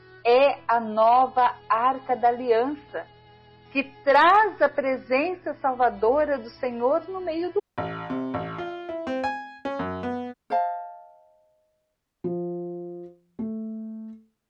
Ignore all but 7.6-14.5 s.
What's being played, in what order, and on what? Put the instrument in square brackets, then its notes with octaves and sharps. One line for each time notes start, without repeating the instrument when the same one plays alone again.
[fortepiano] A1
C3
A1
F4
E4
C4
G#5
C#4
F#2
B3
[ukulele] C5 D#5 F5 A5
[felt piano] F3
A3